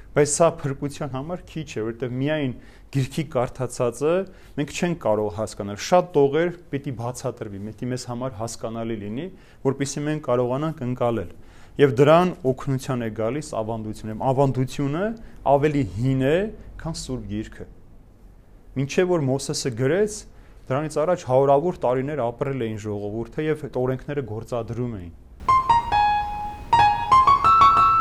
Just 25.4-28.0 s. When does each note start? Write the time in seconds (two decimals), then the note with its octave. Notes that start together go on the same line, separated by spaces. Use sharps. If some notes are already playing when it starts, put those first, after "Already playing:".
25.49 C6
25.70 A#5
25.92 G#5
26.73 A#5
26.79 G#5
27.12 C6
27.27 C#6
27.44 E6
27.61 C#6
27.77 E6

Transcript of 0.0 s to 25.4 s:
բայց սա փրկության համար քիչ է, որովհետեւ միայն գիրքի կարդացածը մենք չենք կարող հասկանալ։ Շատ տողեր պիտի բացատրվի, մեկի մեզ համար հասկանալի լինի, որpիսի մենք կարողանանք ընկալել։ Եվ դրան օգնության է գալիս ավանդությունը։ Ավանդությունը ավելի հին է, քան Սուրբ Գիրքը։ Մինչև որ Մոսեսը գրեց, դրանից առաջ հարյուրավոր տարիներ ապրել էին ժողովուրդը եւ այդ օրենքները գործադրում էին